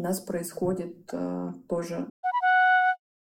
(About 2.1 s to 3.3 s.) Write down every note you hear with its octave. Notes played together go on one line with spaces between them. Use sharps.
F#5
B5
F#5